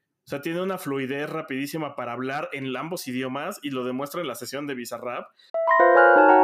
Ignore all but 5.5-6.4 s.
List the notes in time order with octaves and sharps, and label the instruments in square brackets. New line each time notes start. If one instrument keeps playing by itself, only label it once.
[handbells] E5
B5 C6 A#6
F4 B4 C5 F5 B5
A#4 C#5 G#5 F6 F#6
D#4 F#4 C#5 G#5 A5
F#4 F#5 G5 A#5